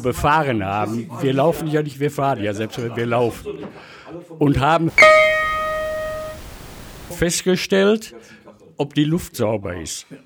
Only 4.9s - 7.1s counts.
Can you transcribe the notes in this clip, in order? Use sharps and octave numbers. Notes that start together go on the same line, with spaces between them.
D#5 C7 C#7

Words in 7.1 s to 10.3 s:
festgestellt, ob die Luft sauber ist.